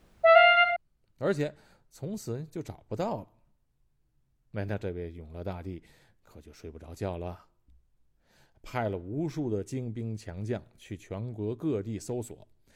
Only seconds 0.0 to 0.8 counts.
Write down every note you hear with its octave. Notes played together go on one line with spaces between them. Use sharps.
E5
F5